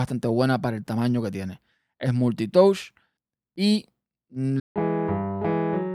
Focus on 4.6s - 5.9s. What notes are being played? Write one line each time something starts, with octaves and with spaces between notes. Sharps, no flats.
E3 G#3
G2
E3 G#3
F#3